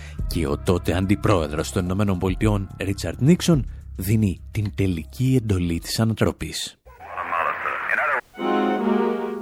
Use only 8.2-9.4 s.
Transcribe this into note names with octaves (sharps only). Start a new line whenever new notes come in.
F#3 G#3 C4 D#4 F4 F#5
G#3 A#3 F#4 G4 A#4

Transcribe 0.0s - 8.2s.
και ο τότε αντιπρόεδρος των Ηνωμένων Πολιτειών Ρίτσαρντ Νίξον δίνει την τελική εντολή της ανατροπής.